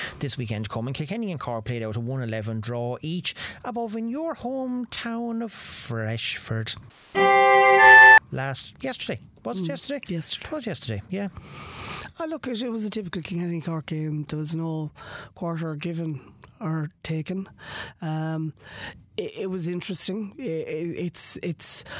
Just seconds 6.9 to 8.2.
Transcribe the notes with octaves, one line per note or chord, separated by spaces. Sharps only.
G4 C5
A5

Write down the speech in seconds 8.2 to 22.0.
last yesterday. Was it yesterday? Mm, yesterday. It was yesterday, yeah. Oh, look, it, it was a typical Kilkenny Cork game. There was no quarter given or taken. Um, it, it was interesting. It, it, it's, it's.